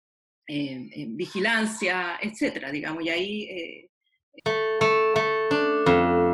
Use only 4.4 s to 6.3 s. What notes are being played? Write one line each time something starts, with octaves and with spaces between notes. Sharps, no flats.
A3
A3
A3
D4
F2